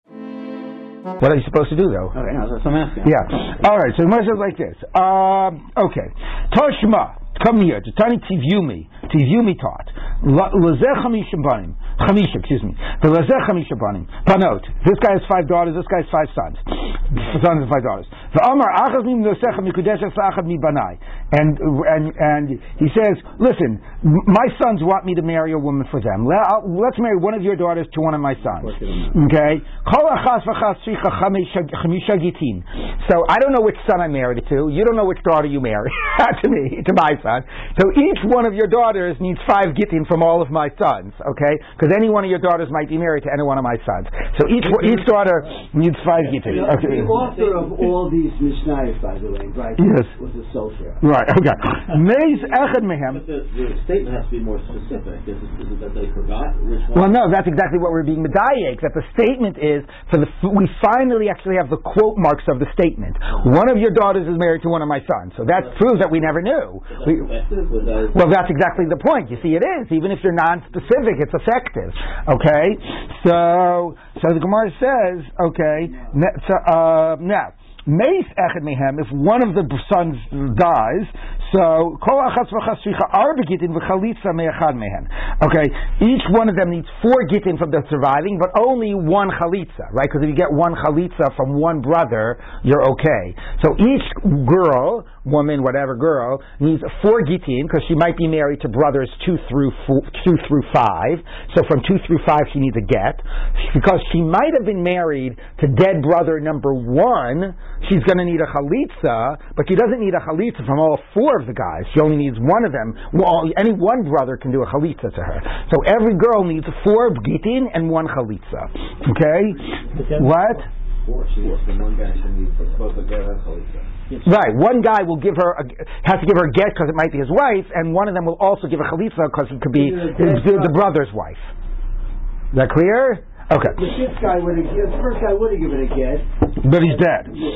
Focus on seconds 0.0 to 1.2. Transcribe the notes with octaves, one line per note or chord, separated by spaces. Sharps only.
D#3 A3 C4 E4
F#3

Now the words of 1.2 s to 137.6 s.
What are you supposed to do, though? Okay, no, that's what I'm asking. Yeah. All right. So the says like this. Um, okay. Toshma. Come here. to Tani Tivyumi. Tivyumi taught. Lazeh Chamisha Banim. Chamisha, excuse me. The Lazeh Chamisha Banim. Panot. This guy has five daughters. This guy has five sons. Sons and five daughters. The Amar Achaz Mim Nosecha Mikudesha Sachad Mi Banai. And and and he says, listen, my sons want me to marry a woman for them. Let's marry one of your daughters to one of my sons. Okay. So I don't know which son I married to. You don't know which daughter you marry to me, to my son son. So each one of your daughters needs five gittin from all of my sons, okay? Because any one of your daughters might be married to any one of my sons. So each each daughter needs five gittin. Okay. The author of all these mishnayos, by the way, right? Yes. Was a sofer. Right. Okay. Meis echad mehem. The, the statement has to be more specific. Is it, is it that they forgot which one? Well, no, that's exactly what we're being medayek. That the statement is for the we finally actually have the quote marks of the statement. One of your daughters is married to one of my sons. So that proves that we never knew. We, well, that's exactly the point. You see, it is. Even if you're non-specific, it's effective. Okay? So, so the Gemara says, okay, uh, now, Mace echad mehem, if one of the sons dies, so kol v'chalitza. Okay, each one of them needs four gitin from the surviving, but only one chalitza, right? Because if you get one chalitza from one brother, you're okay. So each girl, woman, whatever girl, needs four gitin because she might be married to brothers two through four, two through five. So from two through five, she needs a get because she might have been married to dead brother number one she's going to need a chalitza, but she doesn't need a chalitza from all four of the guys. She only needs one of them. Well, any one brother can do a chalitza to her. So every girl needs four gitin and one chalitza. Okay? What? Right, one guy will give her a, has to give her a get because it might be his wife, and one of them will also give a chalitza because it could be the, the brother's wife. Is that clear? Okay. The fifth guy would have, the first guy would have given a get. But he's dead.